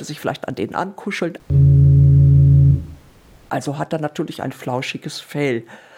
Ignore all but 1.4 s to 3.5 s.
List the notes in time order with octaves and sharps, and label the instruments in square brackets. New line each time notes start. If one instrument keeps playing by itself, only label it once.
[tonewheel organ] E2 C#3